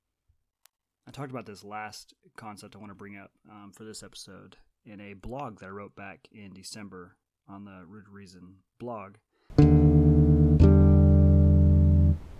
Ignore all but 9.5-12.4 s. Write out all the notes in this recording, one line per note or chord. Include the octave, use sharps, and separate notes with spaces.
D#2 D3
E2 D3 G3